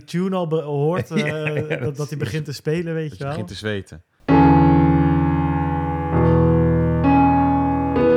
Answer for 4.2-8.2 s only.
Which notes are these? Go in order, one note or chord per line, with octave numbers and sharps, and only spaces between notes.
E2 D3 C#4
E2 B2
C#4
E3 B3